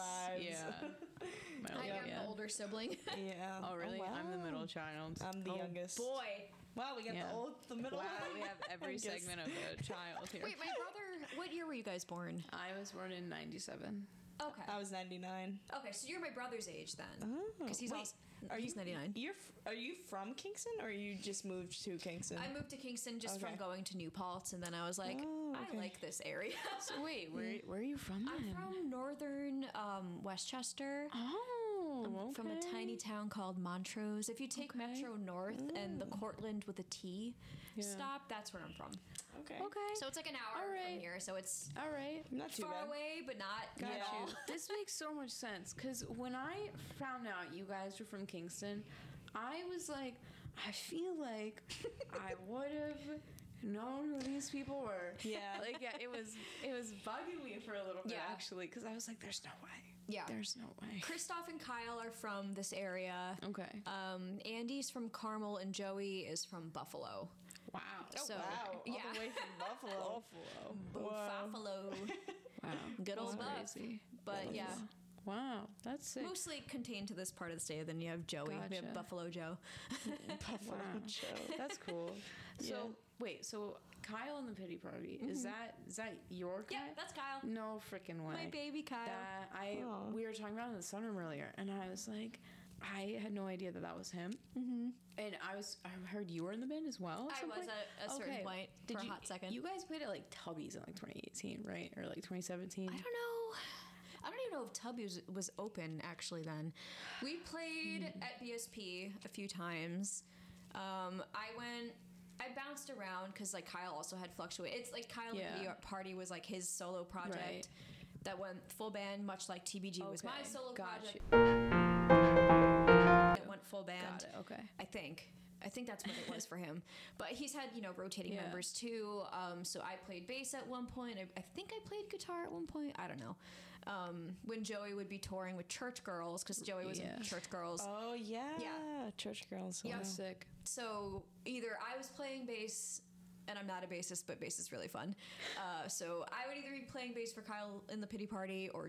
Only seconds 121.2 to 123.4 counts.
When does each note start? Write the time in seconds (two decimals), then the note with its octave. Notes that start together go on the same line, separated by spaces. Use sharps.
121.32 A#2 A#4
121.72 F3
122.10 E3 C5
122.36 C5
122.49 E3
122.62 C5
122.87 F3 A#4
123.07 F4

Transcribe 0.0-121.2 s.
vibes. Yeah. My I am yeah. the older sibling. yeah. Oh really? Oh, I'm the middle child. I'm the Oh, youngest. Boy. Wow, we got Yeah. the old, the middle. Wow, we have every segment of a child here. Wait, my brother. What year were you guys born? I was born in '97. Okay. I was 99. Okay, so you're my brother's age then. Oh, Because he's wait, also are he's you 99. You're are you from Kingston or you just moved to Kingston? I moved to Kingston just from going to New Paltz, and then I was like, Oh, I like this area. So wait, where where are you from I'm from northern um, Westchester. Oh, From a tiny town called Montrose. If you take Okay. Metro North and the Cortlandt with a T Yeah. stop, that's where I'm from. okay. Okay. So it's like an hour All right. from here. So it's all right. Not too far bad. away, but not Got at all. you. this makes so much sense because when I found out you guys were from Kingston, I was like, I feel like I would have known who these people were. Yeah. like yeah, it was it was bugging me for a little bit Yeah. actually because I was like, there's no way. Yeah. there's no way. Christoph and Kyle are from this area. Okay. Um, Andy's from Carmel and Joey is from Buffalo. wow. so- Oh, wow. All yeah. the way from Buffalo. Buffalo. Buffalo. Wow. Good old That's Buff. crazy. But yeah, Wow, that's sick. mostly contained to this part of the state. Then you have Joey. We have Buffalo Joe. Buffalo Wow. Joe. That's cool. So Yeah. Wait, so Kyle and the pity party is that is that your Kyle? Yeah, that's Kyle. no freaking way. My baby Kyle. That I Aw. we were talking about it in the sunroom earlier, and I was like, I had no idea that that was him. Mm-hmm. And I was I heard you were in the band as well. At I was point? at a certain point for a you, hot second. You guys played at like Tubby's in like 2018, right, or like 2017? I don't know. I don't even know if Tubby was, was open actually then. We played Hmm. at BSP a few times. Um, I went I bounced around because like Kyle also had fluctuated. It's like Kyle Yeah. Video Party was like his solo project Right. that went full band, much like TBG was my solo got project you.